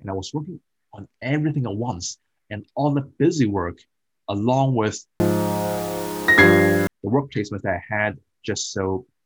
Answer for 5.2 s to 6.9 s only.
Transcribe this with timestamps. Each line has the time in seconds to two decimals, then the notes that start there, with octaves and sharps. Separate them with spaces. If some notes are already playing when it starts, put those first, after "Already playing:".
Already playing: G#2 F3
6.28 A#6
6.38 G2 F3 G#6 C7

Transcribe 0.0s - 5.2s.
And I was working on everything at once and all the busy work along with